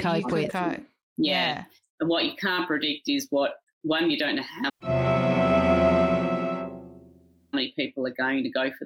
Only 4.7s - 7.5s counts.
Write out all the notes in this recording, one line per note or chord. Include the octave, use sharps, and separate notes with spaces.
E2 C3 F3 F#3 E5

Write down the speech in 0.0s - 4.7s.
cope with. body. cope. Yeah. And what you can't predict is what one, you don't know how